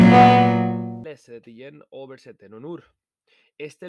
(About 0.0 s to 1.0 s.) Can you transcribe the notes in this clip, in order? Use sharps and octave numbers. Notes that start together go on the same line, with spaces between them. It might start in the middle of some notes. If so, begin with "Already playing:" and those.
Already playing: A#2 F#3
B3